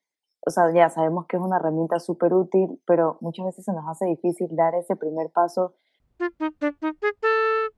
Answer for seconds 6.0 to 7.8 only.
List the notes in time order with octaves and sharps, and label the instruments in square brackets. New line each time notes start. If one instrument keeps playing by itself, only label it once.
[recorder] F4
D#4
D4
D#4
G#4
A4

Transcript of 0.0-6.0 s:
O sea, ya sabemos que es una herramienta súper útil, pero muchas veces se nos hace difícil dar ese primer paso,